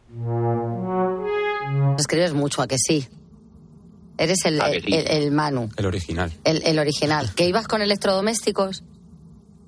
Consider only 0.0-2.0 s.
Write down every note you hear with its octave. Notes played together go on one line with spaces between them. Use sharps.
A#2
F#3
G#4
C#3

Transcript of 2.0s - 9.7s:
escribes mucho, ¿a que sí? Eres el, el, el Manu, El original. el, el original. ¿Que ibas con electrodomésticos?